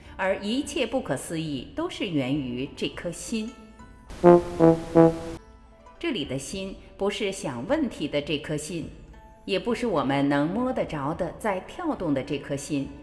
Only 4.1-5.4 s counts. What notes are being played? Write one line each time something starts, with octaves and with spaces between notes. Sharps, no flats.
F3
E3
E3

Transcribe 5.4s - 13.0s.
这里的心不是想问题的这颗心，也不是我们能摸得着的在跳动的这颗心，